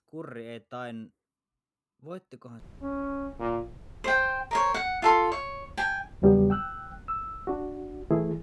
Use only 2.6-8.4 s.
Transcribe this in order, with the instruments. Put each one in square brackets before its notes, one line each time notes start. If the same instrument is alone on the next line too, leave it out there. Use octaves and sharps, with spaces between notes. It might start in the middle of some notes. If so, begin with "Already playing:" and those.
[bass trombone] C#4
A#2
[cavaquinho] C5 G5
A#4 C5 C#5
F#5
F4 A4 C6
C#5
G5 G#5
[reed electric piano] E2 C#3 F#3 G3 B3
G5 E6 F#6
E6
D4 F#4
E3 A3 E4 G#4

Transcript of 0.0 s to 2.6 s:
Kurri ei tainnut, voittikohan